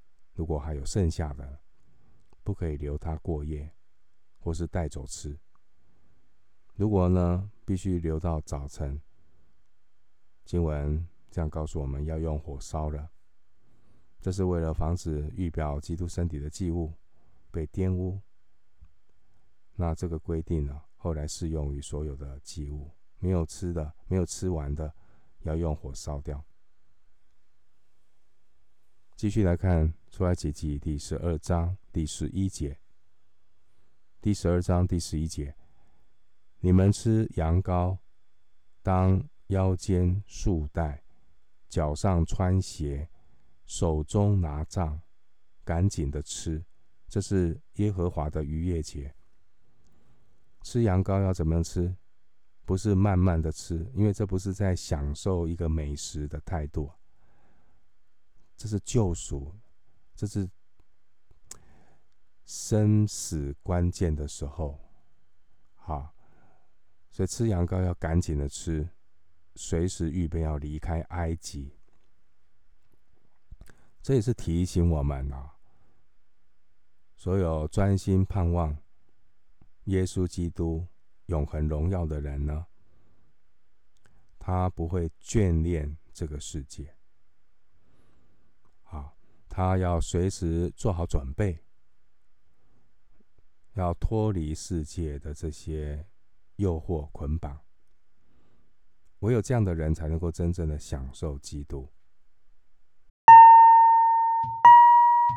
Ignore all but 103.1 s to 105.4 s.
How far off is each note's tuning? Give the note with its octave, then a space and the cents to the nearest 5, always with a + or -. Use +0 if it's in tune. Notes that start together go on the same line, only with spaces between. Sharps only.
A#5 -40
A#5 +40